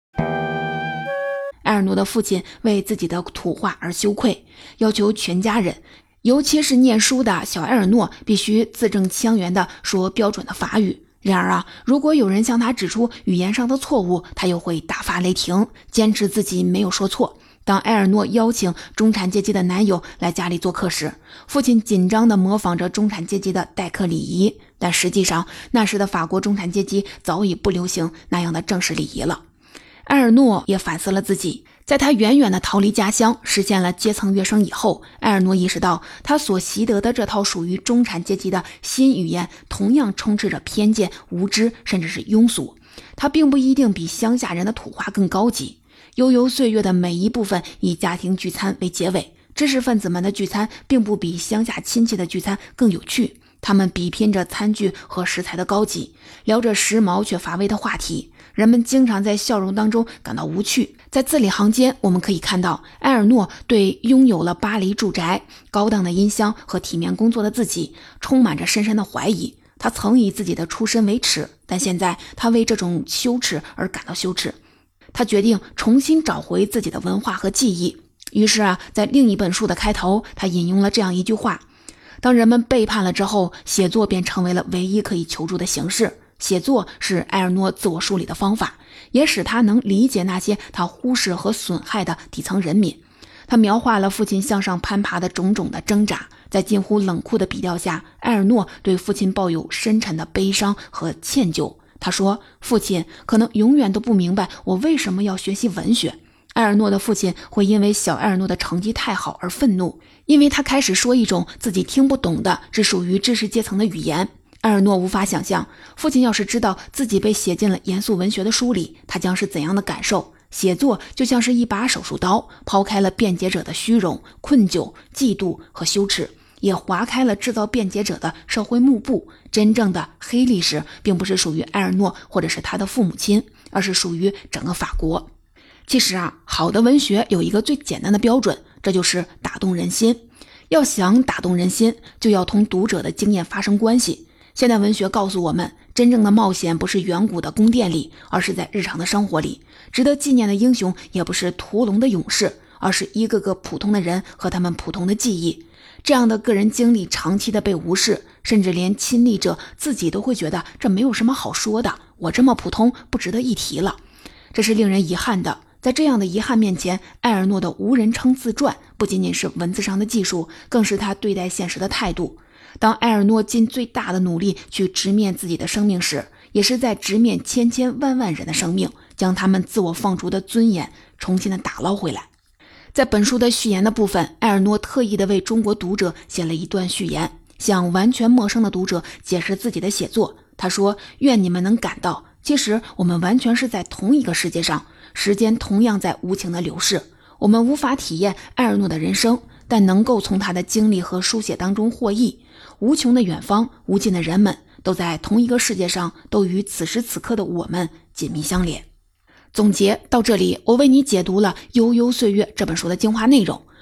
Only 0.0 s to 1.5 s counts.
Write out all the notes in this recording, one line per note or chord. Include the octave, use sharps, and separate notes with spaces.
E2 D#3 E3 A#3 G4 G5
C#5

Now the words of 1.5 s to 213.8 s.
埃尔诺的父亲为自己的土话而羞愧，要求全家人，尤其是念书的小埃尔诺，必须字正腔圆地说标准的法语。然而啊，如果有人向他指出语言上的错误，他又会大发雷霆，坚持自己没有说错。当埃尔诺邀请中产阶级的男友来家里做客时，父亲紧张地模仿着中产阶级的待客礼仪，但实际上那时的法国中产阶级早已不流行那样的正式礼仪了。埃尔诺也反思了自己，在他远远的逃离家乡，实现了阶层跃升以后，埃尔诺意识到，他所习得的这套属于中产阶级的新语言，同样充斥着偏见、无知，甚至是庸俗。他并不一定比乡下人的土话更高级。悠悠岁月的每一部分以家庭聚餐为结尾，知识分子们的聚餐并不比乡下亲戚的聚餐更有趣。他们比拼着餐具和食材的高级，聊着时髦却乏味的话题。人们经常在笑容当中感到无趣。在字里行间，我们可以看到埃尔诺对拥有了巴黎住宅、高档的音箱和体面工作的自己充满着深深的怀疑。他曾以自己的出身为耻，但现在他为这种羞耻而感到羞耻。他决定重新找回自己的文化和记忆。于是啊，在另一本书的开头，他引用了这样一句话：“当人们背叛了之后，写作便成为了唯一可以求助的形式。”写作是埃尔诺自我梳理的方法，也使他能理解那些他忽视和损害的底层人民。他描画了父亲向上攀爬的种种的挣扎，在近乎冷酷的笔调下，埃尔诺对父亲抱有深沉的悲伤和歉疚。他说：“父亲可能永远都不明白我为什么要学习文学。”埃尔诺的父亲会因为小埃尔诺的成绩太好而愤怒，因为他开始说一种自己听不懂的、只属于知识阶层的语言。埃尔诺无法想象，父亲要是知道自己被写进了严肃文学的书里，他将是怎样的感受。写作就像是一把手术刀，抛开了辩解者的虚荣、困窘、嫉妒和羞耻，也划开了制造辩解者的社会幕布。真正的黑历史，并不是属于埃尔诺或者是他的父母亲，而是属于整个法国。其实啊，好的文学有一个最简单的标准，这就是打动人心。要想打动人心，就要同读者的经验发生关系。现代文学告诉我们，真正的冒险不是远古的宫殿里，而是在日常的生活里。值得纪念的英雄也不是屠龙的勇士，而是一个个普通的人和他们普通的记忆。这样的个人经历长期的被无视，甚至连亲历者自己都会觉得这没有什么好说的，我这么普通，不值得一提了。这是令人遗憾的。在这样的遗憾面前，埃尔诺的无人称自传不仅仅是文字上的技术，更是他对待现实的态度。当埃尔诺尽最大的努力去直面自己的生命时，也是在直面千千万万人的生命，将他们自我放逐的尊严重新的打捞回来。在本书的序言的部分，埃尔诺特意的为中国读者写了一段序言，向完全陌生的读者解释自己的写作。他说：“愿你们能感到，其实我们完全是在同一个世界上，时间同样在无情的流逝。我们无法体验埃尔诺的人生，但能够从他的经历和书写当中获益。”无穷的远方，无尽的人们，都在同一个世界上，都与此时此刻的我们紧密相连。总结到这里，我为你解读了《悠悠岁月》这本书的精华内容。